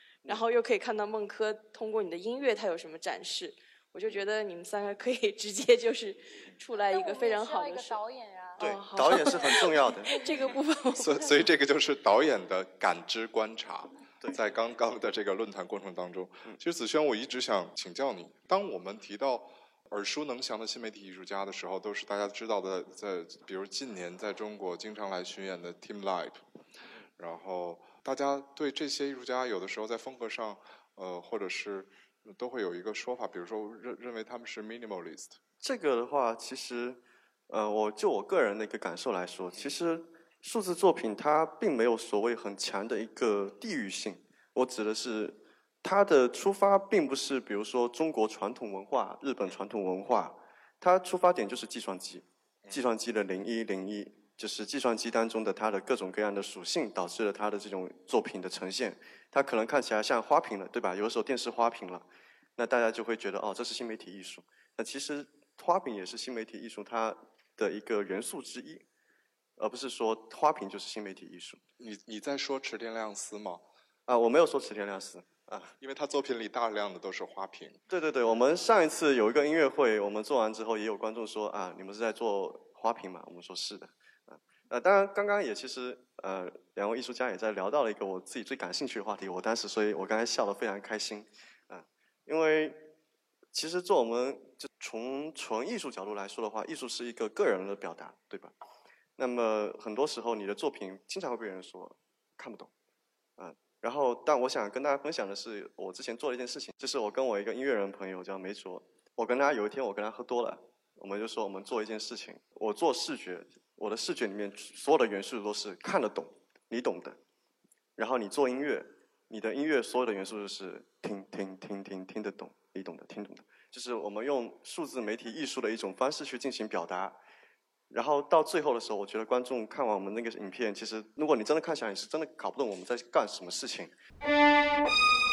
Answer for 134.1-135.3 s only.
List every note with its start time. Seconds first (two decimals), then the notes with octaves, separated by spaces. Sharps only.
134.27 D4
134.88 D#6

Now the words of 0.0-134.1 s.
然后又可以看到孟轲通过你的音乐它有什么展示。我就觉得你们三个可以 直接就是出来一个非常好的导演啊。对哦，导演是很重要的。这个部分所以所以这个就是导演的感知观察。在刚刚的这个论坛过程当中，其实子轩，我一直想请教你，当我们提到 耳熟能详的新媒体艺术家的时候，都是大家知道的，在比如近年在中国经常来巡演的 Team Live，然后大家对这些艺术家有的时候在风格上，呃，或者是 都会有一个说法，比如说认认为他们是 minimalist。这个的话，其实，呃，我就我个人的一个感受来说，其实数字作品它并没有所谓很强的一个地域性。我指的是它的出发并不是比如说中国传统文化、日本传统文化，它出发点就是计算机，计算机的零一零一，就是计算机当中的它的各种各样的属性，导致了它的这种作品的呈现。它可能看起来像花瓶了，对吧？有的时候电视花瓶了，那大家就会觉得哦，这是新媒体艺术。那其实花瓶也是新媒体艺术它的一个元素之一，而不是说花瓶就是新媒体艺术。你你在说池田亮司吗？啊，我没有说池田亮司啊，因为他作品里大量的都是花瓶。对对对，我们上一次有一个音乐会，我们做完之后，也有观众说啊，你们是在做花瓶嘛？我们说是的，啊，呃，当然刚刚也其实呃，两位艺术家也在聊到了一个我自己最感兴趣的话题，我当时所以我刚才笑得非常开心，啊，因为其实做我们就从纯艺术角度来说的话，艺术是一个个人的表达，对吧？那么很多时候你的作品经常会被人说看不懂，啊。然后，但我想跟大家分享的是，我之前做了一件事情，就是我跟我一个音乐人朋友叫梅卓，我跟他有一天我跟他喝多了，我们就说我们做一件事情，我做视觉，我的视觉里面所有的元素都是看得懂，你懂的，然后你做音乐，你的音乐所有的元素就是听听听听听得懂，你懂的听懂的，就是我们用数字媒体艺术的一种方式去进行表达。然后到最后的时候，我觉得观众看完我们那个影片，其实如果你真的看起来，你是真的搞不懂我们在干什么事情，